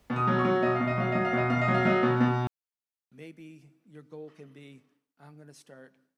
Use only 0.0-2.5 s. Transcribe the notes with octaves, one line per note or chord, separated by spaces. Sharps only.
B2
D#6
F#3
C#6
F#3
B2 D#5
F5
B2
D#5
F#3 F5
F#3 D#5
F5
B2 D#5
B2 F5
D#5
F#3
F5
F#3 D#5
B2
B2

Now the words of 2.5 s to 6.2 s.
Maybe your goal can be I'm going to start